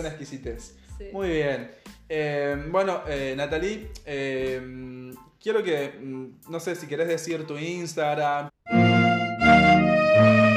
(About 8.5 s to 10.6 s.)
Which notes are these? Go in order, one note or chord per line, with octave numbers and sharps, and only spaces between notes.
A2 F3 A#3 F5
D#2 D#3 F#3 F5
D#5
A2 A3